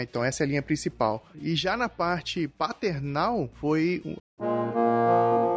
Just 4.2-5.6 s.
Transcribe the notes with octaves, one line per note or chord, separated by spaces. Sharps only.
A#2 G#3
A#2 A#3
F3
F3